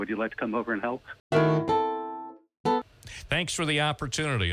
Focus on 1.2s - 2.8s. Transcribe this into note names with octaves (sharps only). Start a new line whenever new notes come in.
A2 D#3 E4 F#4 A#4 E5
C4 A4
B3 A4